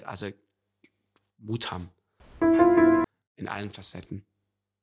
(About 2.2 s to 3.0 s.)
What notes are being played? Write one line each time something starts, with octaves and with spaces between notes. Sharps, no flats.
E4
F4
E4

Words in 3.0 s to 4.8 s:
in allen Facetten.